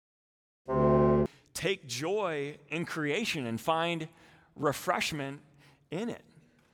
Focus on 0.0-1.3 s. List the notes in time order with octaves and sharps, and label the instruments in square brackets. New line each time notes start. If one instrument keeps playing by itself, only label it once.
[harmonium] D2 [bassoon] C3